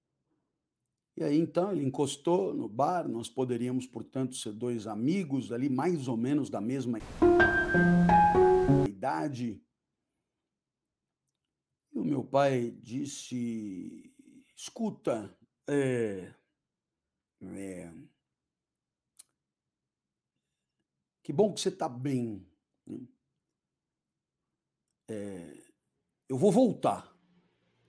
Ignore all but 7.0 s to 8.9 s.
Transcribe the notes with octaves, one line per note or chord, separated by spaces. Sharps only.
F4
G6
F3
G#5
F#4
C#3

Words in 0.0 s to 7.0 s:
E aí então ele encostou no bar, nós poderíamos, portanto, ser dois amigos ali, mais ou menos da mesma